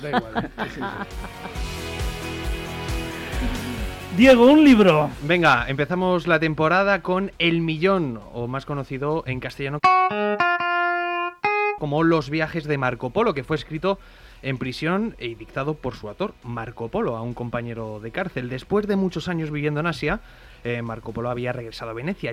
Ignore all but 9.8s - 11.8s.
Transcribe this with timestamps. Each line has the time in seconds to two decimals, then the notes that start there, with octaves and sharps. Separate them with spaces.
9.84 F#4
10.11 G#3
10.40 F4
10.60 F4
11.45 G#4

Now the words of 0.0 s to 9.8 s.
da igual. Diego, un libro. Venga, empezamos la temporada con El Millón, o más conocido en castellano